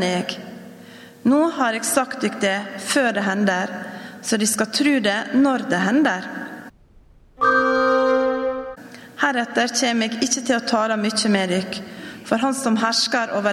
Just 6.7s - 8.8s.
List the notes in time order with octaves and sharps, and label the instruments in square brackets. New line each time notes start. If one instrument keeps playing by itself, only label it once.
[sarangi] C4 [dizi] A#4 [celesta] D6 D#6 G6